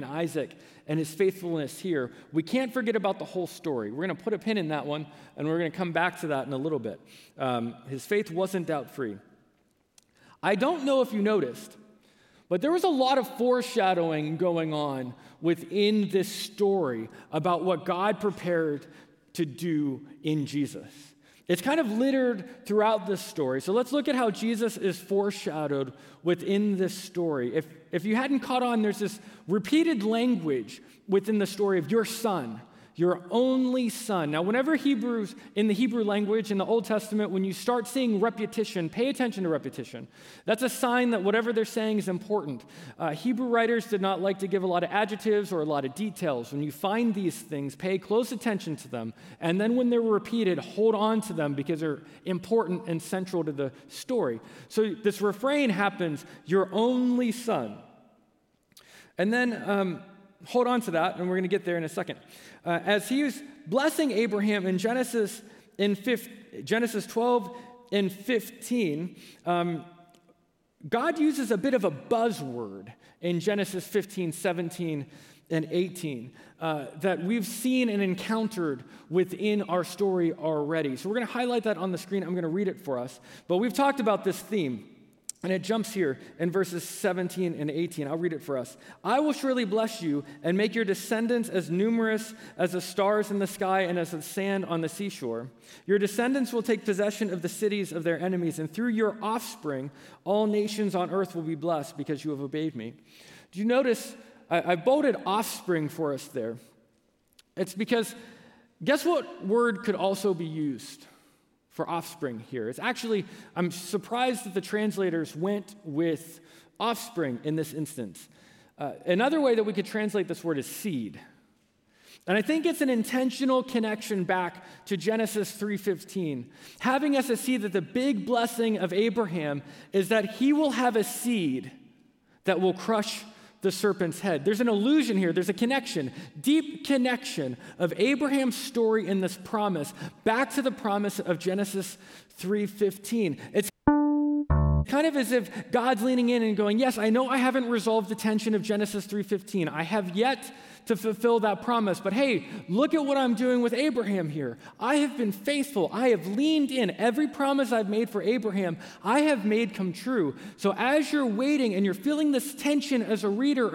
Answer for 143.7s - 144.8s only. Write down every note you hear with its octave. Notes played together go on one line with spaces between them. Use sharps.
D4
D2